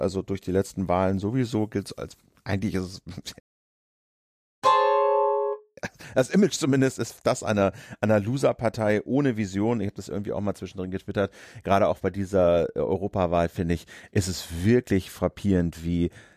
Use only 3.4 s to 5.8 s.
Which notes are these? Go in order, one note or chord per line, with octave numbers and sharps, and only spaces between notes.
G#4 C5 C#5 A5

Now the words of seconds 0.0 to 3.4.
Also durch die letzten Wahlen sowieso gilt es als eigentlich ist es,